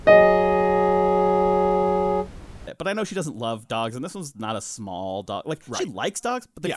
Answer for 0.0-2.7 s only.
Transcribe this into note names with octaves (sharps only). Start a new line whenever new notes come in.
F#3 G#4 D#5